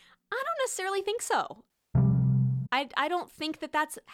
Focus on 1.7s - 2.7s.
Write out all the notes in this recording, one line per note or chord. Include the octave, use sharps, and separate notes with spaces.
C3 F3 G3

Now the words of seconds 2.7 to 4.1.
I, I don't think that that's